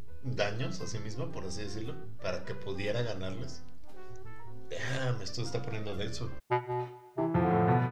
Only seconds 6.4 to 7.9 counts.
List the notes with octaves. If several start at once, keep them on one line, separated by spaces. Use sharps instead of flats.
B2
B2
C3 E3
F2 F3
D3
A2 A3
B2 B3